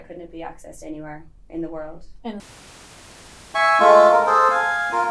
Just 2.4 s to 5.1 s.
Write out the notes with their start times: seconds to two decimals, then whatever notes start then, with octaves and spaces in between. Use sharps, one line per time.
3.55 E5 G#5 C#6
3.80 G#3 A3 F4
4.12 A#4
4.27 G#4 A4 C5
4.51 F5 G#5
4.92 F4 A#4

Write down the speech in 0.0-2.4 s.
couldn't it be accessed anywhere in the world? and